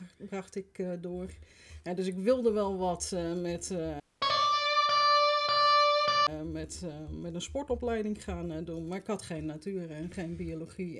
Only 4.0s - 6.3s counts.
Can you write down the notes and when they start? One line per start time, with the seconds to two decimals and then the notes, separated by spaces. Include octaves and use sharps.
4.22 C#5
4.30 D5
4.89 D5
5.49 D5
6.08 D5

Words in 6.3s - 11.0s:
met, met een sportopleiding gaan doen, maar ik had geen natuur en geen biologie.